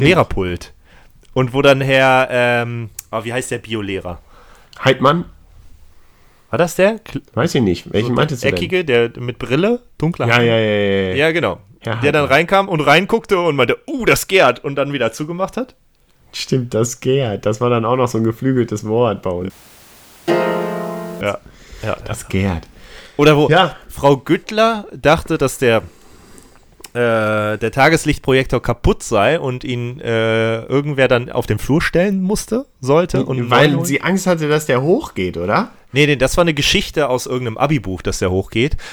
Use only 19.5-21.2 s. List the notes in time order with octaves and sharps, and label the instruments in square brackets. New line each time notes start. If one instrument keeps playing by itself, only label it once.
[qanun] F3 G#3 A3 A#4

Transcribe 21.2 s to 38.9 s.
Ja. ja. Das gärt. Oder wo Ja. Frau Güttler dachte, dass der, äh, der Tageslichtprojektor kaputt sei und ihn äh, irgendwer dann auf den Flur stellen musste, sollte. Und Weil sie Angst hatte, dass der hochgeht, oder? Nee, nee, das war eine Geschichte aus irgendeinem Abi-Buch, dass der hochgeht.